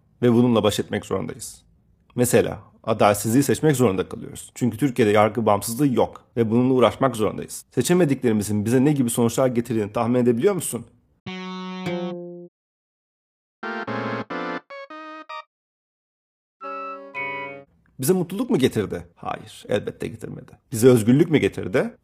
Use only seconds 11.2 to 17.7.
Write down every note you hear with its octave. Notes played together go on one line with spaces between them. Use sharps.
F#3
F3
A3 A#3 F4 G4
A#2 G#3 A3 C4 C#4
F3 B3 C4 D4 A4
C#5
D#4
D#5 A#5 D6
G3 C#4 E6
G2 C#3 B5 C#7 D#7